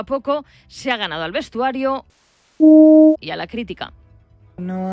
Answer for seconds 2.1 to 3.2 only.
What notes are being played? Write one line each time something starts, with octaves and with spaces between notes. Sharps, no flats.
D#4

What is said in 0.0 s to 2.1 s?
a poco se ha ganado al vestuario